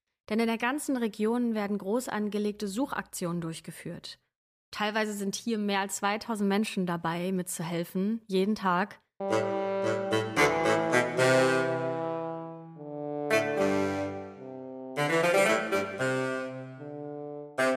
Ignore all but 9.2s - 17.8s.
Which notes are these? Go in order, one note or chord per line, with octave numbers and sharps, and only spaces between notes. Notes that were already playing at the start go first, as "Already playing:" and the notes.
Already playing: G3
A2
A2
A2
D2 D3 E3
A2
B2
C3 E3
D3
A2 A3
G2 G3
C3
D3
E3
F3
G3
A2 A3
G2 G3
C3
D3
C3